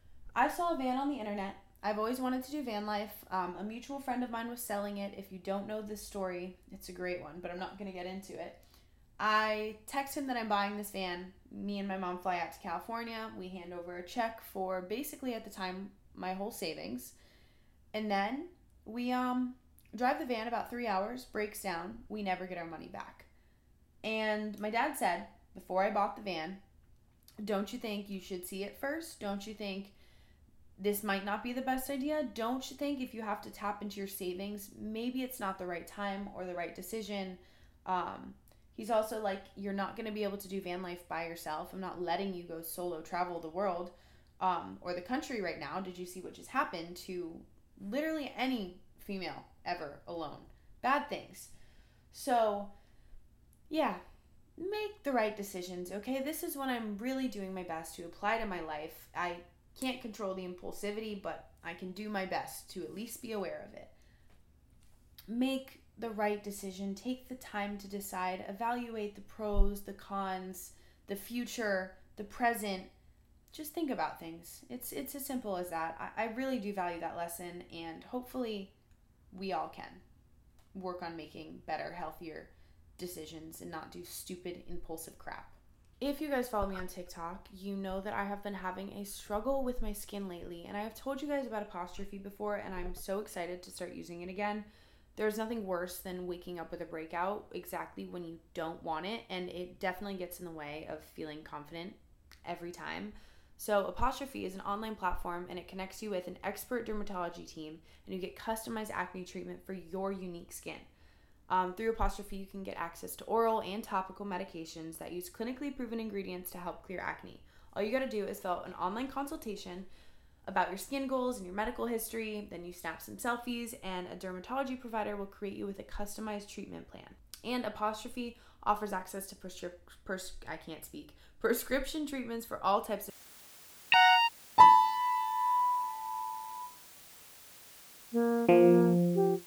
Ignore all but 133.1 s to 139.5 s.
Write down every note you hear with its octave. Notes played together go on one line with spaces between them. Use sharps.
F#5 A#5
A5 B5
A#3
F3 A#3
G4